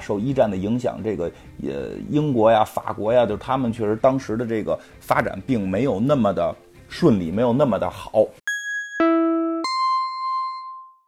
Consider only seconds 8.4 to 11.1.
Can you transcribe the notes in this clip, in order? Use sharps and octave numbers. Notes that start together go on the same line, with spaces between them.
G#6
E4
C6